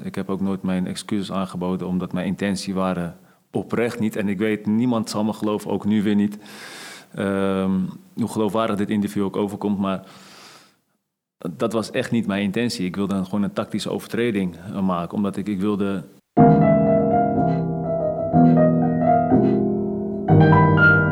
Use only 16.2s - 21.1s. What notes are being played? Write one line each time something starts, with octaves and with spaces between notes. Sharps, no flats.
D#2 C#3 E3 G#3 F5
E5
E5
E5
F5
C2 C3 E3 F5
E5
D#5
E5
E1 E2 B2 F#3 F5
D#5
F#5
E5
F5
C2 C3 F3 G#3 F#5
A1 G2 D#3 F#5
G5
B5
F6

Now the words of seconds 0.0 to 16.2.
Ik heb ook nooit mijn excuses aangeboden, omdat mijn intentie waren oprecht niet. En ik weet, niemand zal me geloven, ook nu weer niet. Um, hoe geloofwaardig dit interview ook overkomt. Maar dat was echt niet mijn intentie. Ik wilde gewoon een tactische overtreding eh, maken. Omdat ik, ik wilde...